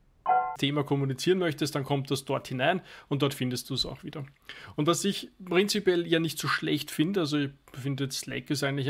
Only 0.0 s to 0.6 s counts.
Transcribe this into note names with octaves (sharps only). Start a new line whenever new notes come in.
B4 F#5 A5 C6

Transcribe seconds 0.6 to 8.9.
Thema kommunizieren möchtest, dann kommt das dort hinein und dort findest du es auch wieder. Und was ich prinzipiell ja nicht so schlecht finde, also ich finde Slack ist eigentlich